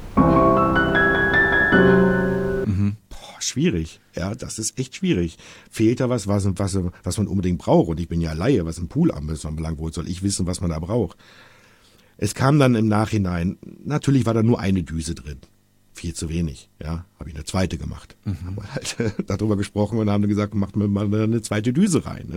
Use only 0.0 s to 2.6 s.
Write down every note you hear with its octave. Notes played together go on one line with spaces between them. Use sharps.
C2 C3 E3 C4 C#6
C#6
E6
F#6
G#6
G#6
A6
G#6
C3 F#3 C4 F#6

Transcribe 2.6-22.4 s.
Mhm. Boah, schwierig. Ja, das ist echt schwierig. Fehlt da was, was, was, was man unbedingt braucht? Und ich bin ja Laie, was ein Pool anbelangt. Wo soll ich wissen, was man da braucht? Es kam dann im Nachhinein, natürlich war da nur eine Düse drin. Viel zu wenig, ja. Habe ich eine zweite gemacht. Mhm. Haben wir halt darüber gesprochen und haben gesagt, macht mir mal eine zweite Düse rein.